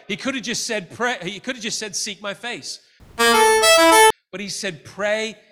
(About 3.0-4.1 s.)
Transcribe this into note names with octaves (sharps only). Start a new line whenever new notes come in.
A#3
A4
E5
E4
A4